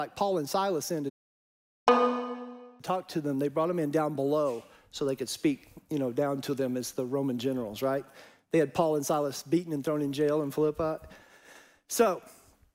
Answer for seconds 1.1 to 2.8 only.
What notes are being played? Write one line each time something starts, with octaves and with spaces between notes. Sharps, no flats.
B3